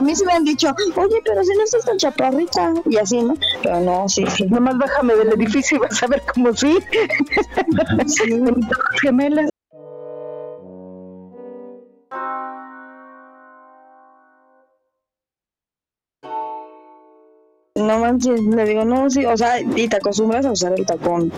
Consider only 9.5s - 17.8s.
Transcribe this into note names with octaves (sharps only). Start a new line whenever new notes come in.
D3 B4 D#5
F#2
G3 B3 C#4 A#4
C4 D#4 F#4
D#4 F#4 A4 B4